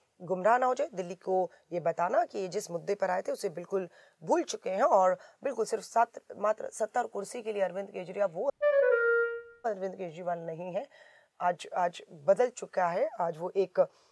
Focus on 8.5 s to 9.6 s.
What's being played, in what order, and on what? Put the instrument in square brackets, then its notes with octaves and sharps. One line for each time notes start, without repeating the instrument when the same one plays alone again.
[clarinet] D5
C#5
B4
A#4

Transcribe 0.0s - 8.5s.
गुमराह ना हो जाए। दिल्ली को ये बताना कि जिस मुद्दे पर आए थे उसे बिल्कुल भूल चुके हैं और बिल्कुल सिर्फ़ सात मात्र सत्तर कुर्सी के लिए अरविंद केजरीवाल वो